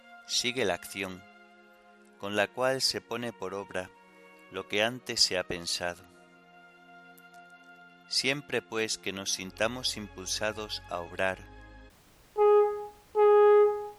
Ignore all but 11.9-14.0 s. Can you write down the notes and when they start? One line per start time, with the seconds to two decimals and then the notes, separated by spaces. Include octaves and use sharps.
12.38 G#4
13.18 G#4